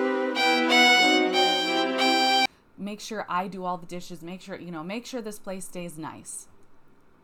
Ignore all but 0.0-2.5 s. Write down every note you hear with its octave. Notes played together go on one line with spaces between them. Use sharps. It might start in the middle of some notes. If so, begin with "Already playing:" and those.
Already playing: C4 D#4 G4 B4
B3 E4 B4 G5
F#5
F#3 C4 D#4
G5
C4 E4 G4
G5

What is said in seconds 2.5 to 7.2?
make sure I do all the dishes, make sure, you know, make sure this place stays nice.